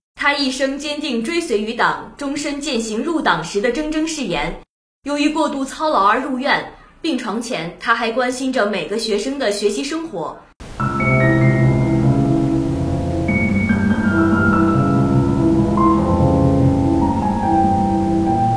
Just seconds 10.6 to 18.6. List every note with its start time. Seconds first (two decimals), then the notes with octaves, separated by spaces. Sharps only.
10.79 C#2 E6
10.99 C3 C#7
11.20 E3 A#6
11.41 C#2 C7
11.62 C#2
11.83 E3
12.04 C#3
12.24 E3
12.45 E3
12.65 F2
12.86 F2
13.07 E3
13.28 G2 C#7
13.49 G2 C#7
13.69 G2 G6
13.90 G2 G6
14.04 F6
14.11 E3
14.18 E6
14.31 G2 F6
14.52 E3 E6
14.74 C#3
14.94 C#2
15.15 C#2
15.36 E3
15.57 C#2
15.77 E3 C6
15.98 F2
16.19 C#3
16.40 C#3
16.60 C#3
16.81 E3
17.01 G2 A#5
17.22 G2 G#5
17.43 E3 G5
17.64 G2
17.85 E3
18.06 E3
18.26 A#2 G5